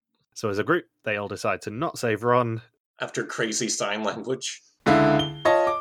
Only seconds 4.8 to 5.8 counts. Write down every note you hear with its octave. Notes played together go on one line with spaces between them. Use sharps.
C#2 D3 E4 E5 F5
G7
F4 C#5 D#5 A5
D6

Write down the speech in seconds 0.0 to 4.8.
So, as a group, they all decide to not save Ron After crazy sign language.